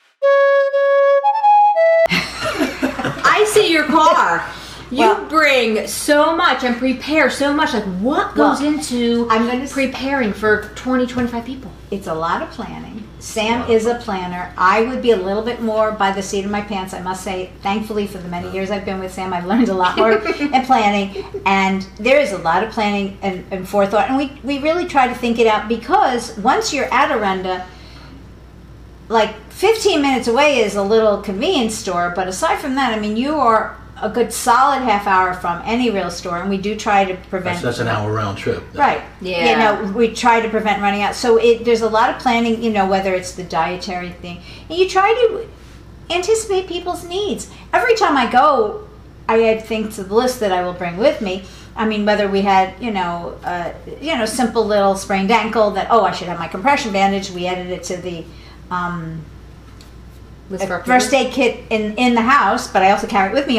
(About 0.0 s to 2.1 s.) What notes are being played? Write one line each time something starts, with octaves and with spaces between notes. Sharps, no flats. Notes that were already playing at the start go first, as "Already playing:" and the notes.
C#5
C#5
G#5
A5
G#5
E5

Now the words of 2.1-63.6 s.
I see your car. You Well- bring so much and prepare so much. Like, what goes Well, into I'm gonna s- preparing for 20, 25 people? It's a lot of planning. Sam is a planner. I would be a little bit more by the seat of my pants, I must say. Thankfully, for the many years I've been with Sam, I've learned a lot more in planning. And there is a lot of planning and, and forethought. And we, we really try to think it out because once you're at Orenda, like 15 minutes away is a little convenience store. But aside from that, I mean, you are a good solid half hour from any real store. And we do try to prevent That's, that's an hour round trip. Right. Yeah. You know, we try to prevent running out. So it, there's a lot of planning, you know, whether it's the dietary thing. And you try to anticipate people's needs. Every time I go, I add things to the list that I will bring with me. I mean, whether we had, you know, uh, you know, simple little sprained ankle that, oh, I should have my compression bandage. We added it to the um, List for a first aid kit in, in the house, but I also carry it with me